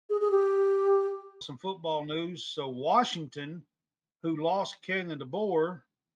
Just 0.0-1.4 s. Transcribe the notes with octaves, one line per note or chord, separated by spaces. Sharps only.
G#4
G#4
G4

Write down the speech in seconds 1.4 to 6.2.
some football news. So Washington, who lost Kalen DeBoer